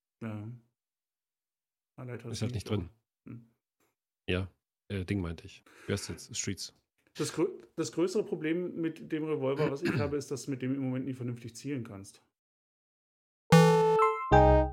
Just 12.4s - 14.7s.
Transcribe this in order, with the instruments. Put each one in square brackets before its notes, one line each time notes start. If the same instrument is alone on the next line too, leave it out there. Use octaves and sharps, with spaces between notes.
[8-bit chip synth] E3 [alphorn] A4
[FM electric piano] C6 E6
[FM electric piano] C2 G#4 G5 [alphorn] D#4